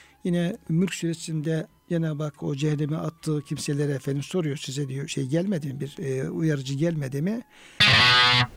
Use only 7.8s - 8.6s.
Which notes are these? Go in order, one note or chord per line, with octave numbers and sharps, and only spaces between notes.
G#3
C3
A2
B2